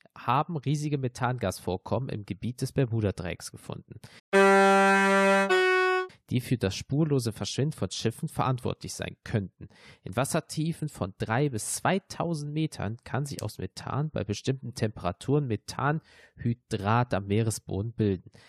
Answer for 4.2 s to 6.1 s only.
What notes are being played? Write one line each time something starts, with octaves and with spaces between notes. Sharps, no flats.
G3
F#4